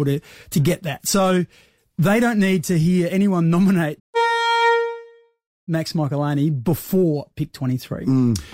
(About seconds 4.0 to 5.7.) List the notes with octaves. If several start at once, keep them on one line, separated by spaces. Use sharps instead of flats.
A#4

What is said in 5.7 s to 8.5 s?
Max Michalanney before pick 23. Mm,